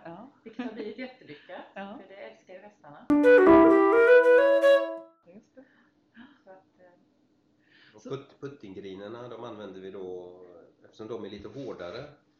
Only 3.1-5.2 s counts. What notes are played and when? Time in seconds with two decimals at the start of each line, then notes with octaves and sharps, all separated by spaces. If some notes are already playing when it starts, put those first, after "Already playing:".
Already playing: D4
3.23 B4
3.38 F#4
3.46 E4 G4
3.64 A#4
3.69 G4
3.93 A#4
4.07 B4
4.23 B4
4.38 C#5
4.62 C#5